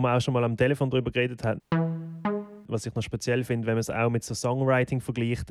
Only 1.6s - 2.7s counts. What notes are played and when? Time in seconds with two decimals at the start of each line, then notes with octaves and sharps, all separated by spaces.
1.72 E3
2.25 G#3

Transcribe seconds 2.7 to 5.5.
was ich noch speziell finde, wenn man es auch mit so Songwriting vergleicht,